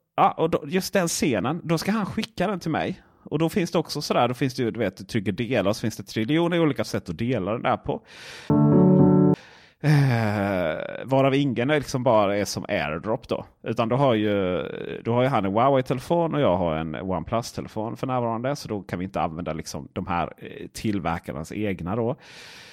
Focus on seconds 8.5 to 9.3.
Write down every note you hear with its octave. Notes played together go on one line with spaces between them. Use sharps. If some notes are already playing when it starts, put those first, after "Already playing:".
Already playing: D3 A3
F#3
D3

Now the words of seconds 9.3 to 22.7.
Eh, varav ingen är liksom bara är som AirDrop då. Utan då har ju, då har ju han en Huawei-telefon och jag har en OnePlus-telefon för närvarande. Så då kan vi inte använda liksom de här eh, tillverkarnas egna då.